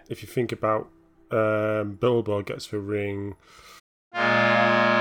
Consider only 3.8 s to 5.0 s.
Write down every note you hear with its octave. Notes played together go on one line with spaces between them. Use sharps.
A#2 G#3 F4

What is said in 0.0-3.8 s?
If you think about um, Bilbo gets the ring